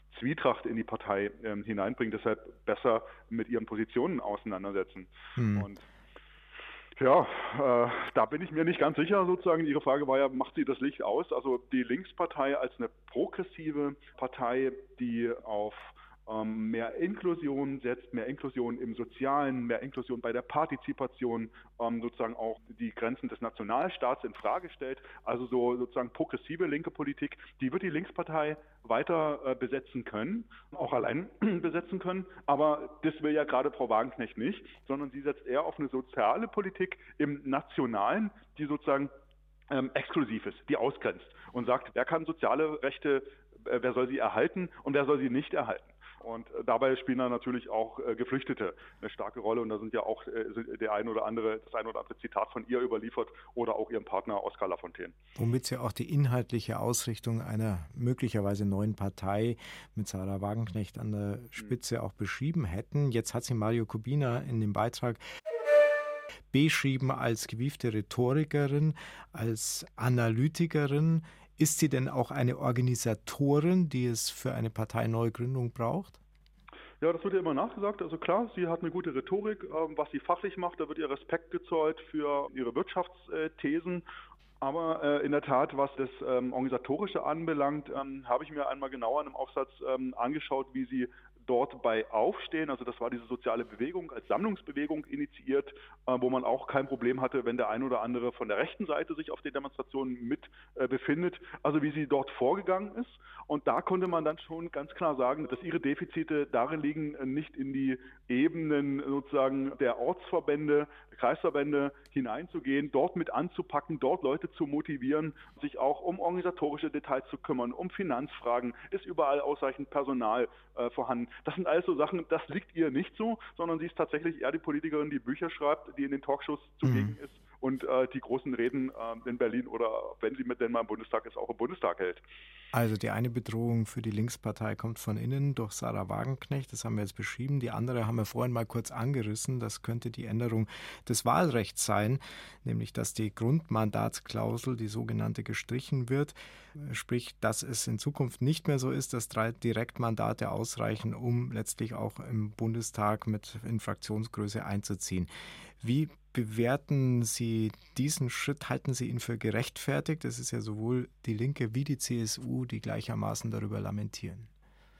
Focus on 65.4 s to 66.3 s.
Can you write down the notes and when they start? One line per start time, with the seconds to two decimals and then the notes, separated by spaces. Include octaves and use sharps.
65.45 D#5
65.51 A#4
65.57 A4
65.63 D5